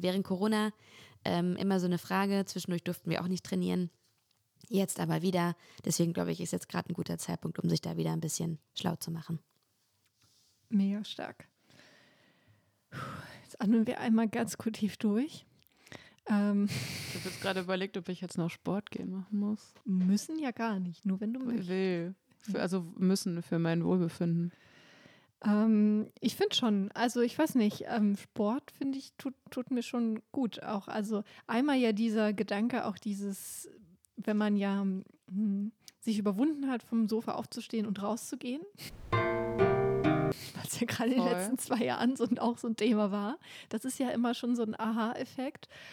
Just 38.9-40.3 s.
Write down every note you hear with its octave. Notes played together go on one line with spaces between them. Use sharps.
A#2 A3 C5
C3 G3 A#3
C3 D#3 A#3